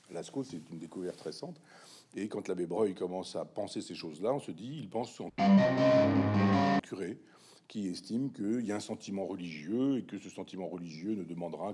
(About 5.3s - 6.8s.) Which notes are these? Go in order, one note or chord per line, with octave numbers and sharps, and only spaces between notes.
G3 F5
C3 D#5
C#4 D#5
G#2
G#2
G3
C#4 F5